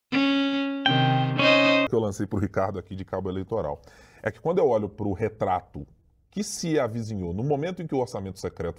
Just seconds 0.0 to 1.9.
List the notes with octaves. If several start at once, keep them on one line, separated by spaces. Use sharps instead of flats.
C#4
C3 D#3 G5
C#4 D#4 C5 D#5